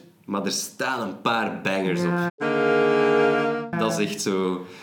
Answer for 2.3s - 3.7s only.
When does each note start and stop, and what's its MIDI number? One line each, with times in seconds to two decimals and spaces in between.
2.41 3.69 50
2.41 3.69 51
2.41 3.69 58
2.41 3.54 68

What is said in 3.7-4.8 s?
op. Dat is echt zo